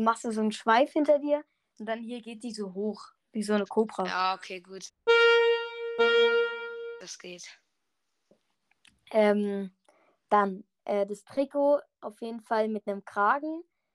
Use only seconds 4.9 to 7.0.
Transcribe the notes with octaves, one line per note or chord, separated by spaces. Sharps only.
A#4
A#4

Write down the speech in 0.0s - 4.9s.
machst so einen Schweif hinter dir und dann hier geht die so hoch, wie so eine Kobra. Ja, okay, gut,